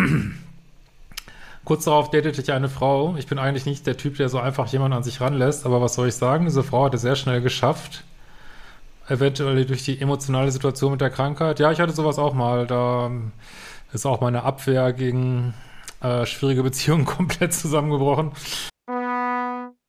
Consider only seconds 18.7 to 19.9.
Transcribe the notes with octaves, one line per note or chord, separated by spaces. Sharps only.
B3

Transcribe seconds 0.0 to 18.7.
Kurz darauf datete ich eine Frau. Ich bin eigentlich nicht der Typ, der so einfach jemanden an sich ranlässt, aber was soll ich sagen? Diese Frau hat es sehr schnell geschafft. Eventuell durch die emotionale Situation mit der Krankheit. Ja, ich hatte sowas auch mal. Da ist auch meine Abwehr gegen äh, schwierige Beziehungen komplett zusammengebrochen.